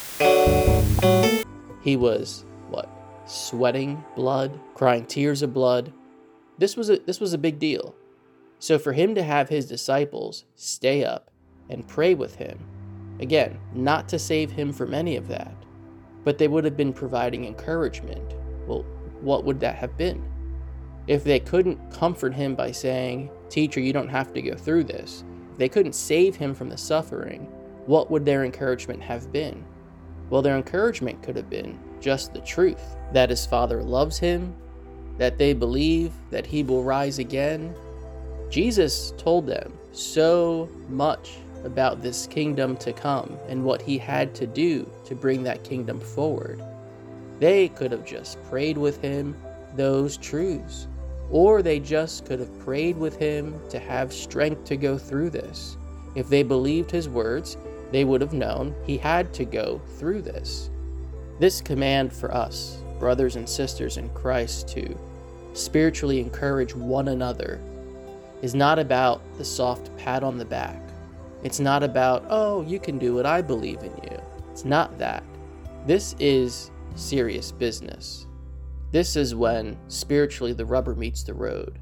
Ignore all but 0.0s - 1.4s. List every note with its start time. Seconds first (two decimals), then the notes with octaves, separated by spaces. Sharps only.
0.20 D3 F#3
0.47 D2 G2
0.64 F#1 D2 G#2
1.03 A2 F#3 G3
1.23 A3 A#3 A4